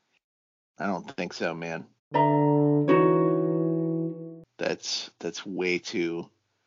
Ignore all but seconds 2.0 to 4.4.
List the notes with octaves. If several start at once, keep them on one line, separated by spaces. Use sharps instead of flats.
D3 D5 E5 A#5
E3 D#4 F#4 C#5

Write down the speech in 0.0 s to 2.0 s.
I don't think so, man.